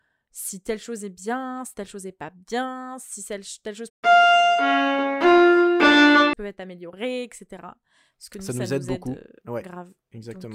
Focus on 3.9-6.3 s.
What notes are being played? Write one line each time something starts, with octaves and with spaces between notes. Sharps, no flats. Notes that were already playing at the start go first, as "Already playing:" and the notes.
F5
C#4
F4
D4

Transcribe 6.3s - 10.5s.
peut être améliorée, etc. Parce que nous, Ça nous aide beaucoup. euh, Ouais, grave. Exactement.